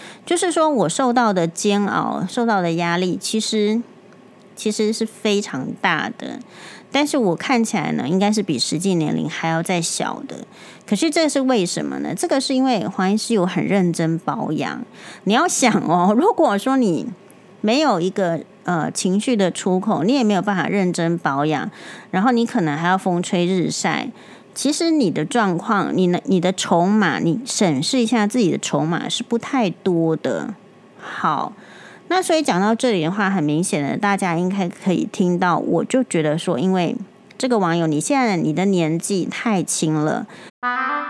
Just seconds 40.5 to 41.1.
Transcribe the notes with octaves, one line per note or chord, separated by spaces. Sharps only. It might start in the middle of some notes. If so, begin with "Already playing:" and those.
B3
C4
D4